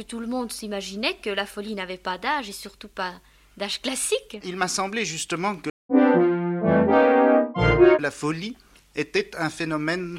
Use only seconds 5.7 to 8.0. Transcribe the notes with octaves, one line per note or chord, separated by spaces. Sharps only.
B3 C4 D4 G4
F3
F2 E3 G3 A3
A#3 B3 C#4 D#4 G4
A#1 D3 D#3 F3 F5 C6
D#4 F4 F#4 C#5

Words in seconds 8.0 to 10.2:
la folie était un phénomène